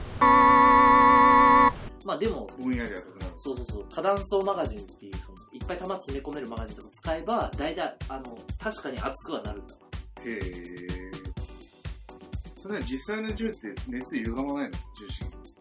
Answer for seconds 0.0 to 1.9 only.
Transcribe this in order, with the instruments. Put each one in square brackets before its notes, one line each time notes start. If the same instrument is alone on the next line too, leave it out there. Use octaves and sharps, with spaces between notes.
[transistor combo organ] B3 C#4 A5 B5 C#6